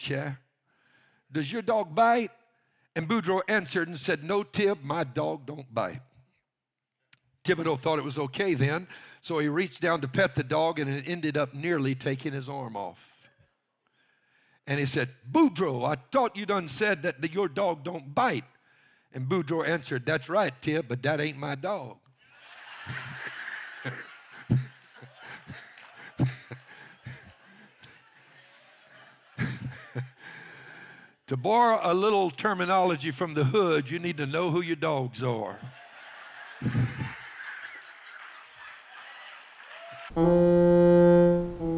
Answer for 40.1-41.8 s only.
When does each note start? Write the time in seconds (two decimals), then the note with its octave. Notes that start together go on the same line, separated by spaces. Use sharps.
40.16 E3
40.24 F3
41.60 E3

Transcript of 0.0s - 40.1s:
yeah? Does your dog bite? And Boudreaux answered and said, No, Tib, my dog don't bite. Thibodeau thought it was okay then, so he reached down to pet the dog and it ended up nearly taking his arm off. And he said, Boudreaux, I thought you done said that the, your dog don't bite. And Boudreaux answered, That's right, Tib, but that ain't my dog. to borrow a little terminology from the hood, you need to know who your dogs are.